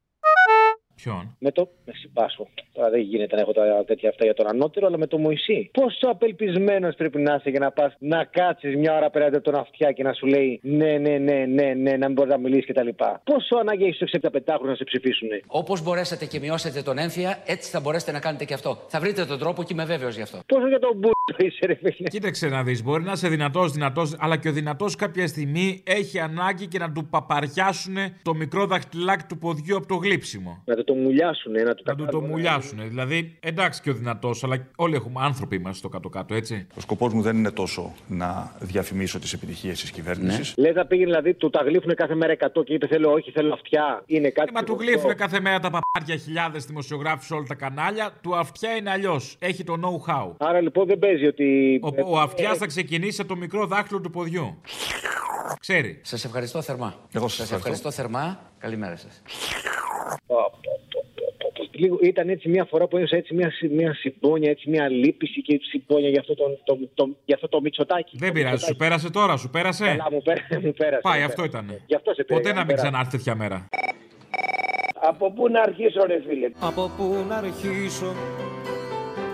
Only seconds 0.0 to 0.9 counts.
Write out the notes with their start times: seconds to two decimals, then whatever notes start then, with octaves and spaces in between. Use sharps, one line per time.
0.25 D#5
0.36 F#5
0.47 A4